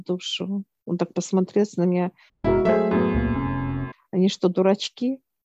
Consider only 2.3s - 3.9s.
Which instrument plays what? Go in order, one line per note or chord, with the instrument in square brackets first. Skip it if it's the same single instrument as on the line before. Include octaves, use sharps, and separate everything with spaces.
[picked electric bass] F#1 B2 [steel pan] G#3 F#4 A#4 [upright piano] E4
[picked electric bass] F#3 A3 [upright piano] G#4 E5 [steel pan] A4 C5
[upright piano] F#2 A2 [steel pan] B3 G#4
[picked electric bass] C#2 A#2 A#3
F1 C3 C#4